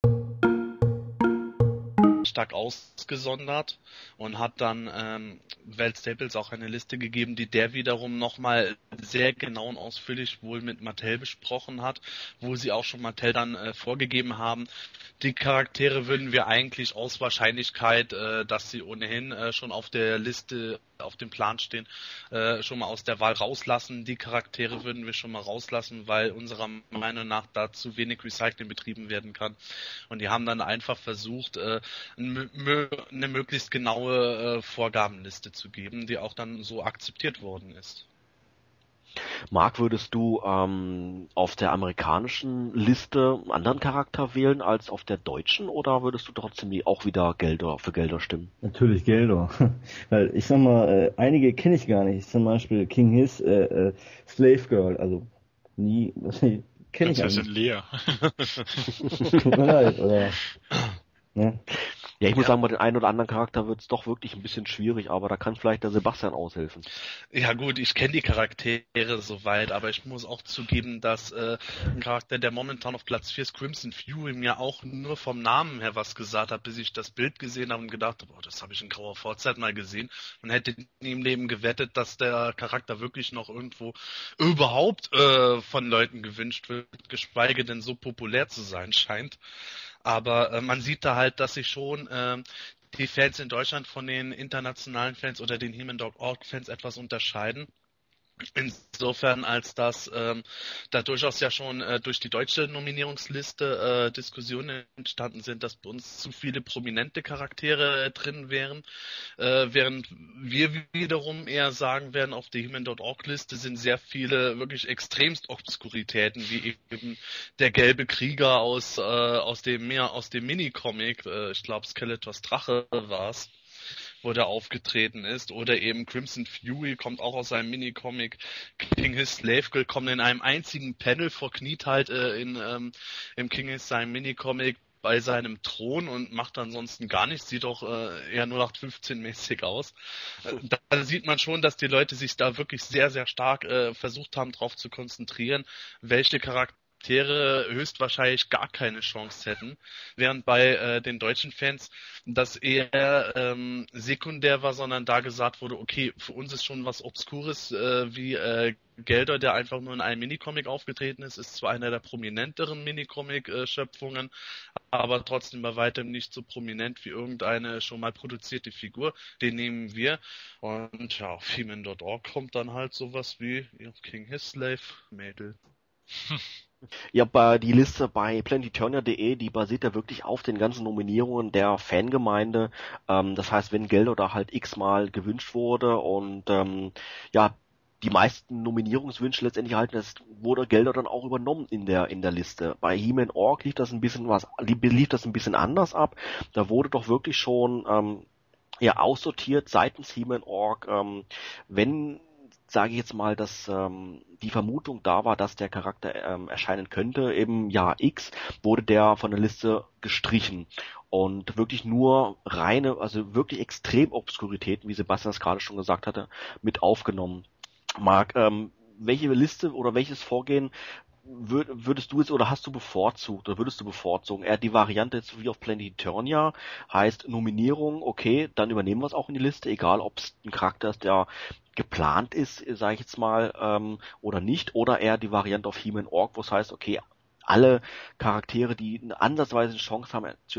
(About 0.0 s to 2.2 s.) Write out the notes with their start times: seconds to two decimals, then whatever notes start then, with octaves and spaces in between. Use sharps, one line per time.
0.04 A#2
0.43 A#3 F4
0.82 A#2
1.21 A#3 F4
1.60 A#2
1.98 G#3
2.03 D#4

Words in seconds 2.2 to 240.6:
stark ausgesondert und hat dann ähm, Val Staples auch eine Liste gegeben, die der wiederum nochmal sehr genau und ausführlich wohl mit Mattel besprochen hat, wo sie auch schon Mattel dann äh, vorgegeben haben, die Charaktere würden wir eigentlich aus Wahrscheinlichkeit, äh, dass sie ohnehin äh, schon auf der Liste, auf dem Plan stehen, äh, schon mal aus der Wahl rauslassen. Die Charaktere würden wir schon mal rauslassen, weil unserer Meinung nach da zu wenig Recycling betrieben werden kann. Und die haben dann einfach versucht, äh, eine möglichst genaue äh, Vorgabenliste zu geben, die auch dann so akzeptiert worden ist. Marc, würdest du ähm, auf der amerikanischen Liste einen anderen Charakter wählen als auf der deutschen oder würdest du trotzdem auch wieder Gelder für Gelder stimmen? Natürlich Gelder. Weil ich sag mal, äh, einige kenne ich gar nicht. Zum Beispiel King His, äh, äh, Slave Girl, also nie, kenne ich eigentlich. leer. Tut mir leid, oder? Ne? Ja, ich muss ja. sagen, bei den einen oder anderen Charakter wird es doch wirklich ein bisschen schwierig, aber da kann vielleicht der Sebastian aushelfen. Ja gut, ich kenne die Charaktere soweit, aber ich muss auch zugeben, dass äh, ein Charakter, der momentan auf Platz 4 ist, Crimson Fury, mir auch nur vom Namen her was gesagt hat, bis ich das Bild gesehen habe und gedacht habe, oh, das habe ich in grauer Vorzeit mal gesehen und hätte im Leben gewettet, dass der Charakter wirklich noch irgendwo überhaupt äh, von Leuten gewünscht wird, geschweige denn so populär zu sein scheint. Aber äh, man sieht da halt, dass sich schon äh, die Fans in Deutschland von den internationalen Fans oder den Human Dog Org Fans etwas unterscheiden. Insofern, als dass ähm, da durchaus ja schon äh, durch die deutsche Nominierungsliste äh, Diskussionen entstanden sind, dass bei uns zu viele prominente Charaktere äh, drin wären, äh, während wir wiederum eher sagen werden, auf der Human.org-Liste sind sehr viele wirklich extremst Obskuritäten, wie eben der gelbe Krieger aus, äh, aus dem mehr aus dem Minicomic, äh, ich glaube Skeletors Drache war's wo der aufgetreten ist. Oder eben Crimson Fury kommt auch aus seinem Minicomic. King His Slave Girl kommt in einem einzigen Panel verkniet halt äh, in, ähm, im King His seinem Minicomic bei seinem Thron und macht ansonsten gar nichts, sieht auch äh, eher 0815 mäßig aus. Äh, da sieht man schon, dass die Leute sich da wirklich sehr, sehr stark äh, versucht haben, darauf zu konzentrieren, welche Charaktere Charaktere höchstwahrscheinlich gar keine Chance hätten, während bei äh, den deutschen Fans das eher ähm, sekundär war, sondern da gesagt wurde, okay, für uns ist schon was Obskures äh, wie äh, Gelder, der einfach nur in einem Minicomic aufgetreten ist, ist zwar einer der prominenteren Minicomic-Schöpfungen, aber trotzdem bei weitem nicht so prominent wie irgendeine schon mal produzierte Figur. Den nehmen wir. Und ja, auf Femen.org kommt dann halt sowas wie King His Slave Mädel. Ja, die Liste bei planetiturnia.de, die basiert ja wirklich auf den ganzen Nominierungen der Fangemeinde. Ähm, das heißt, wenn Gelder da halt x-mal gewünscht wurde und ähm, ja, die meisten Nominierungswünsche letztendlich erhalten, das wurde Gelder dann auch übernommen in der in der Liste. Bei He-Man Org lief das ein bisschen was, lief das ein bisschen anders ab. Da wurde doch wirklich schon ähm, ja aussortiert seitens He-Man Org, ähm, wenn sage ich jetzt mal, dass ähm, die Vermutung da war, dass der Charakter ähm, erscheinen könnte, im Jahr X, wurde der von der Liste gestrichen und wirklich nur reine, also wirklich extrem Obskuritäten, wie Sebastian es gerade schon gesagt hatte, mit aufgenommen. Marc, ähm, welche Liste oder welches Vorgehen würdest du jetzt oder hast du bevorzugt oder würdest du bevorzugen? Eher die Variante jetzt wie auf Planet Eternia heißt Nominierung, okay, dann übernehmen wir es auch in die Liste, egal ob es ein Charakter ist, der geplant ist, sage ich jetzt mal, ähm, oder nicht, oder eher die Variante auf He-Man Org, wo es heißt, okay, alle Charaktere, die eine ansatzweise Chance haben zu